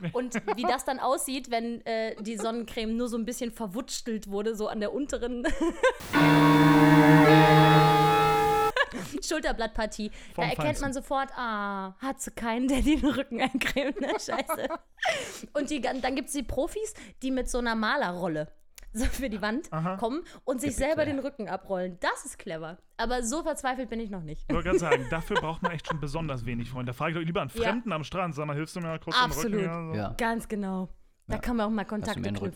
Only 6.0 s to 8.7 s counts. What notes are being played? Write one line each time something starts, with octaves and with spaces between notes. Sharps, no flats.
D#3 D4 F#4
A4 G#5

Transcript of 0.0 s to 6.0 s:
Und wie das dann aussieht, wenn äh, die Sonnencreme nur so ein bisschen verwutschelt wurde, so an der unteren